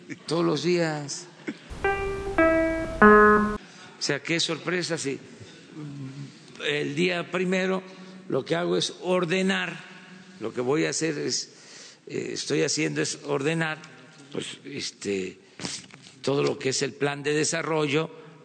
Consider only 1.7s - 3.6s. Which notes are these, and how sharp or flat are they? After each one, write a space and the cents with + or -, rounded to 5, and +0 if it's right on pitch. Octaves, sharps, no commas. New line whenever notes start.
G4 +5
E4 -25
G#3 +20